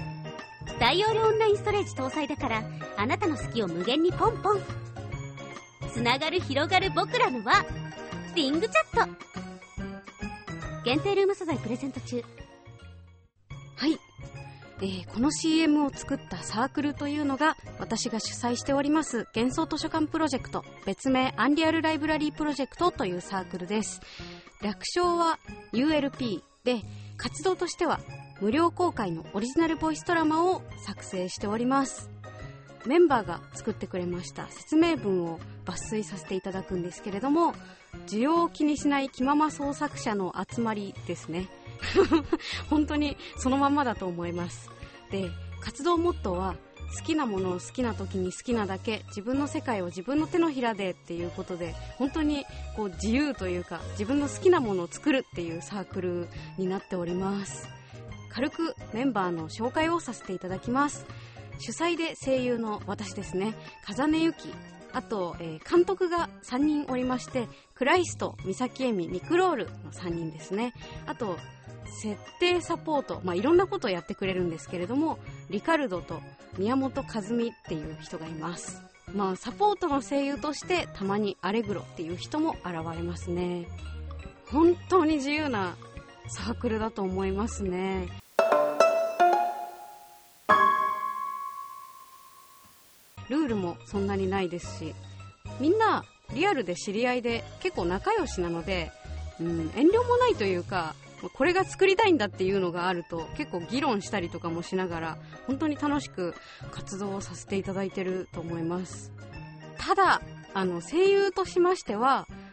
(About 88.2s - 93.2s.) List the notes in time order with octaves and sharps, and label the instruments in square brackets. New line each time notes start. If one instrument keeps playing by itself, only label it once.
[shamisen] E5
D3
E5
F4
G#5
[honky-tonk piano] C6 C#6 G#6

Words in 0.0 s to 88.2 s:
大容量オンラインストレージ搭載だから、あなたの好きを無限にポンポン。つながる広がる僕らの輪、リングチャット。限定ルーム素材プレゼント中。はい。えーこの CM を作ったサークルというのが私が主催しております幻想図書館プロジェクト別名アンリアルライブラリープロジェクトというサークルです。略称は ULP で 活動としては無料公開のオリジナルボイスドラマを作成しております。メンバーが作ってくれました説明文を抜粋させていただくんですけれども需要を気にしない気まま創作者の集まりですね。本当にそのままだと思います。で、活動モットーは、好きなものを好きな時に好きなだけ、自分の世界を自分の手のひらでっていうことで、本当にこう自由というか、自分の好きなものを作るっていうサークルになっております。軽くメンバーの紹介をさせていただきます。主催で声優の私ですね、風音ゆき。あと、えー監督が3人おりまして、クライスト、ミサキエミ、ミクロールの3人ですね。あと、設定サポート、まあ、いろんなことをやってくれるんですけれども、リカルドと宮本和美っていう人がいます。まあ、サポートの声優として、たまにアレグロっていう人も現れますね。本当に自由なサークルだと思いますね。